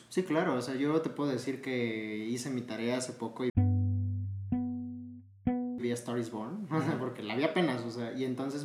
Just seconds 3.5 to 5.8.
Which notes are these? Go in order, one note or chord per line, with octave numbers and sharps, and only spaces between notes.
G2 B3
B3
B3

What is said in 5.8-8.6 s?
vi a Star is Born, o sea, porque la vi apenas, o sea, y entonces